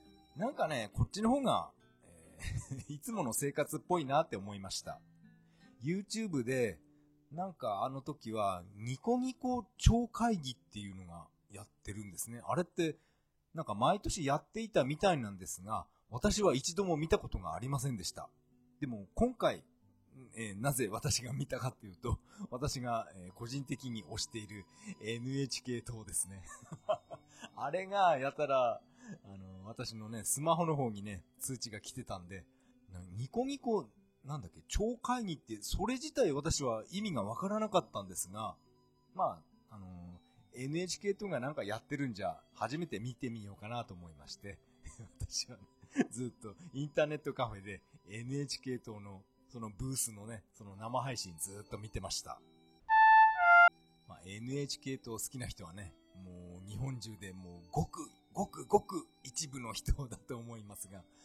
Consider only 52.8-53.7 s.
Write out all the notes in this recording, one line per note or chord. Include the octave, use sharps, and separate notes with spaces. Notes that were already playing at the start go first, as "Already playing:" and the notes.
A5
F5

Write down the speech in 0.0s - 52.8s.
なんかね、こっちの方が、えー、 いつもの生活っぽいなって思いました。YouTube で、なんかあの時はニコニコ超会議っていうのがやってるんですね。あれって、なんか毎年やっていたみたいなんですが、私は一度も見たことがありませんでした。でも今回、えー、なぜ私が見たかっていうと、 私が、えー、個人的に推している NHK 党ですね。あれがやたら、あの、私のね、スマホの方にね、通知が来てたんで、ニコニコ、なんだっけ、超会議って、それ自体私は意味がわからなかったんですが、まあ、あの NHK 党がなんかやってるんじゃ、初めて見てみようかなと思いまして、私はね、ずっとインターネットカフェで NHK 党のそのブースのね、その生配信ずっと見てました。